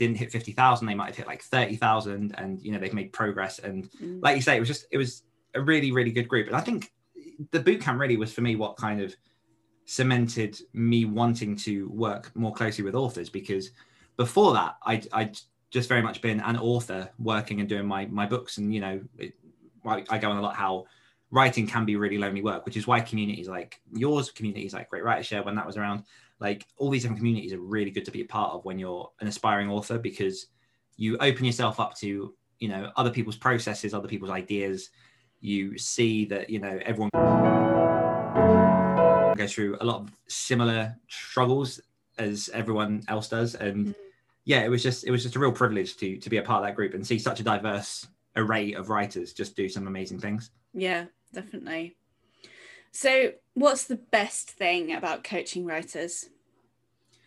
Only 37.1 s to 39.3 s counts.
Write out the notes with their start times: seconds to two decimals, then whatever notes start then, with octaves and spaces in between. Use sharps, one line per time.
37.13 B1 A2 E3 B4 E5
37.44 C#5 F#5
37.74 B4 E5
38.35 F#2 C#3 A3
38.97 B4 E5